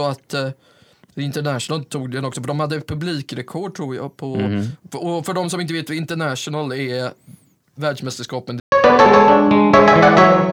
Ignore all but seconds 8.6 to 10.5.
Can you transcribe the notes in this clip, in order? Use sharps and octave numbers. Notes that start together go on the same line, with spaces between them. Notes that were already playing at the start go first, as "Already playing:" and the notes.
C#5
B3 B4 D5
A4 C#5
G#3
A4 C#5
D4
G#3
G#3 C#5 E5
E5 G#5
E3
D5 F#5
F#3 C#5 E5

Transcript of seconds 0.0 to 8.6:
att eh, International tog den också, för de hade publikrekord tror jag. På, för, och för de som inte vet, International är världsmästerskapen